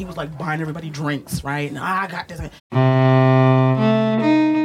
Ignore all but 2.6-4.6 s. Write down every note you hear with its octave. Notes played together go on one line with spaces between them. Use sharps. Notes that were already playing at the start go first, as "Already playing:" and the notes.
C3
A3
D#4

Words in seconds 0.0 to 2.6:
He was like buying everybody drinks right? And "Ah, i got this.